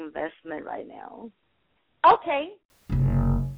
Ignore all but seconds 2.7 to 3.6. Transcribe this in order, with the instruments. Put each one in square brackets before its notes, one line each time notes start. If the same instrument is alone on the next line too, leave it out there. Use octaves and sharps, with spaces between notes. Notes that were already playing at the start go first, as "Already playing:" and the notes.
[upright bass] F#1 C3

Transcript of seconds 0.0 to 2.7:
investment right now. Okay,